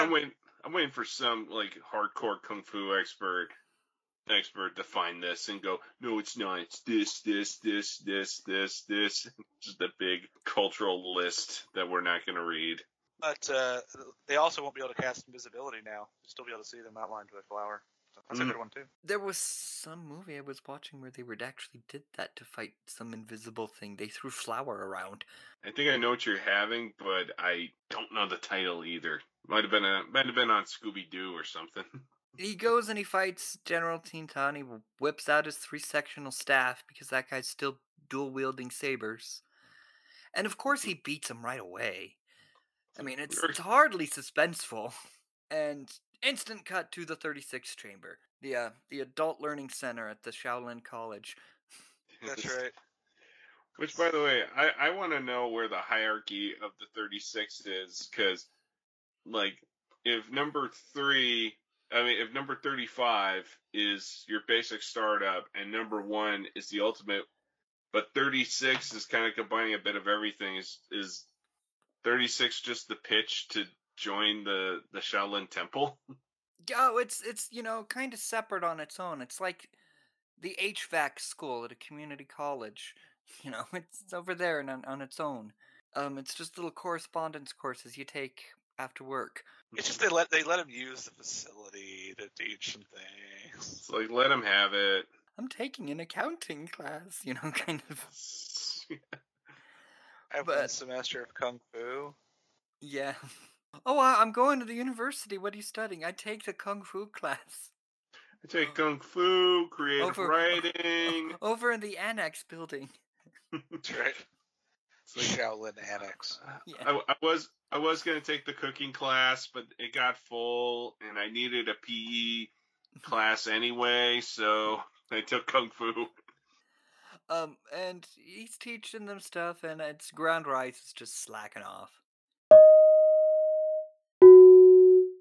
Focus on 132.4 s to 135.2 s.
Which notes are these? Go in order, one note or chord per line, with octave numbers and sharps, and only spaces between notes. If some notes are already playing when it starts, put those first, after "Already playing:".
D#5
F#4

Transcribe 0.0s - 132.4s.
I'm waiting. I'm waiting for some like hardcore kung fu expert expert to find this and go, no, it's not. It's this, this, this, this, this, this. Just a big cultural list that we're not going to read. But uh, they also won't be able to cast invisibility now. You'll still be able to see them outlined by flower. So that's a Mm. good one too. There was some movie I was watching where they would actually did that to fight some invisible thing. They threw flour around. I think I know what you're having, but I don't know the title either. Might have been a might have been on Scooby Doo or something. He goes and he fights General Tien Ta. He whips out his three sectional staff because that guy's still dual wielding sabers. And of course, he beats him right away. I mean, it's, it's hardly suspenseful. And instant cut to the 36th chamber, the uh, the adult learning center at the Shaolin College. That's right. Which, by the way, I, I want to know where the hierarchy of the 36 is, because, like, if number three, I mean, if number 35 is your basic startup and number one is the ultimate, but 36 is kind of combining a bit of everything, is, is 36 just the pitch to join the, the Shaolin Temple? Oh, it's it's you know kind of separate on its own. It's like the HVAC school at a community college. You know, it's over there and on, on its own. Um, it's just little correspondence courses you take after work. It's just they let they let him use the facility to teach some things. Like, let him have it. I'm taking an accounting class. You know, kind of. I have one semester of kung fu. Yeah. Oh, I- I'm going to the university. What are you studying? I take the kung fu class I take kung fu, creative Over- writing. over in the annex building. That's right. It's the Shaolin Annex. Yeah. I, I was I was gonna take the cooking class, but it got full, and I needed a PE class anyway, so I took kung fu. Um, and he's teaching them stuff, and it's ground rice is just slacking off.